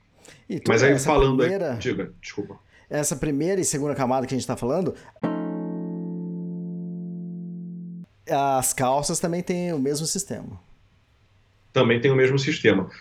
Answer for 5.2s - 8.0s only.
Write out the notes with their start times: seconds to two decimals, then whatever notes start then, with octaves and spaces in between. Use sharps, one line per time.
5.23 F3 A3 C#4 D#4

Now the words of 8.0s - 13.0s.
as calças também têm o mesmo sistema. Também tem o mesmo sistema.